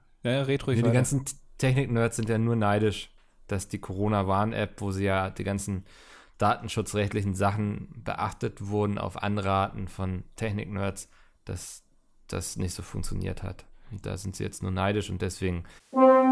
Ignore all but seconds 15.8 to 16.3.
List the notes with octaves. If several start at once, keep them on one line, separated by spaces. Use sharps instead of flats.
C4